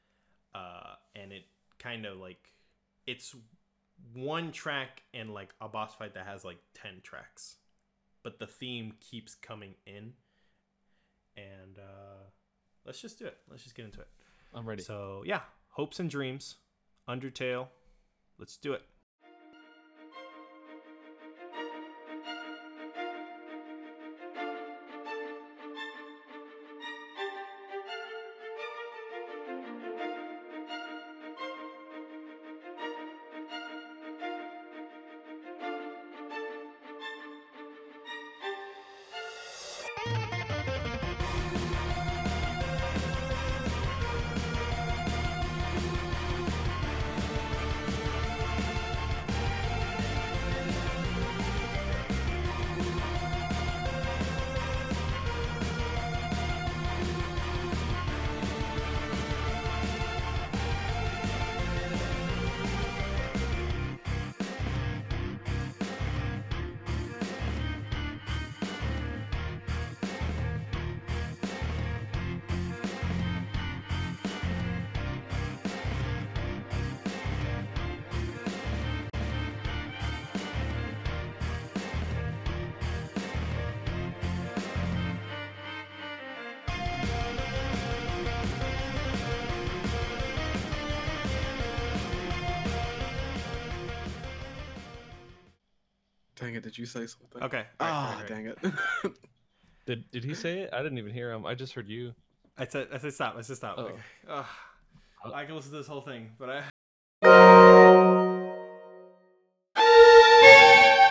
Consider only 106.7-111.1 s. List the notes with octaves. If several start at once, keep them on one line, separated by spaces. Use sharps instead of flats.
F#3 A#4 C5 D#5
A#4 A5 A#5
C#5 G5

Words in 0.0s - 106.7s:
Uh, and it kind of like it's one track and like a boss fight that has like ten tracks, but the theme keeps coming in. And uh, let's just do it. Let's just get into it. I'm ready. So yeah, hopes and dreams, Undertale. Let's do it. You say something? Okay. Ah, right, right, right. dang it. Did did he say it? I didn't even hear him. I just heard you. I said I said stop. I said stop. Oh. Okay. Ugh. I can listen to this whole thing, but I.